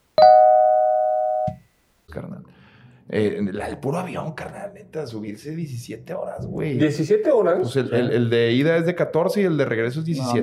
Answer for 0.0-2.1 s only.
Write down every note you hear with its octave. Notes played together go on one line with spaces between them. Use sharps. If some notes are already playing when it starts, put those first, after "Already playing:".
D#5 F#5